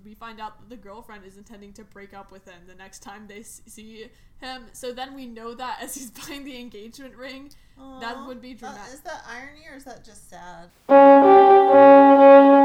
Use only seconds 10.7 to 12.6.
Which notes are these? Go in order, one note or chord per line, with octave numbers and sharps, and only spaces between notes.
C#4
G4
C#4
C#4